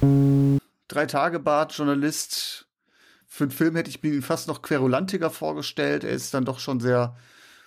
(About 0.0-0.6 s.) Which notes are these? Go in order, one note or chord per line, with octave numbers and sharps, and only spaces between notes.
C#3